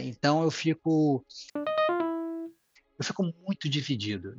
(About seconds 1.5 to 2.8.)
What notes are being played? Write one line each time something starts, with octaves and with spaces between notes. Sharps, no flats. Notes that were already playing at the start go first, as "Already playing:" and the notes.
D4
D#5
D#5
F4
E4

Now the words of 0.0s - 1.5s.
Então eu fico